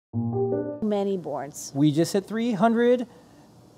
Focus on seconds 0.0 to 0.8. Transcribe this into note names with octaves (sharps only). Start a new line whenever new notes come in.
A#2
G4
D4